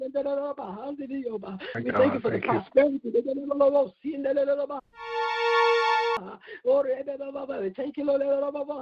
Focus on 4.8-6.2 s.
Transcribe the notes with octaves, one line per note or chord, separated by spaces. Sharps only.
A#4 A5 C#6